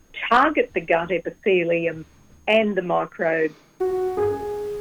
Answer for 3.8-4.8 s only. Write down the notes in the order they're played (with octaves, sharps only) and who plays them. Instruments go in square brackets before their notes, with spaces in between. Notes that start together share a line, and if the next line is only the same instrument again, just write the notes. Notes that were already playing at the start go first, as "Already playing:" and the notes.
Already playing: [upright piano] F#4
G#4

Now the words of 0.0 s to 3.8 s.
target the gut epithelium and the microbes